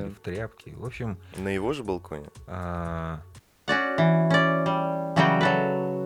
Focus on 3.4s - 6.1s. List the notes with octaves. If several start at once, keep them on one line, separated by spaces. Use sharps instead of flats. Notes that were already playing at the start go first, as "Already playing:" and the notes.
C#4 F#4 D5 F#5
E3
C#4 D5
G3
C#3 E3 F#3 G3 F#4 G5
F#3 A4 B4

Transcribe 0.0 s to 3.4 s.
или в тряпки. В общем, На его же балконе? а,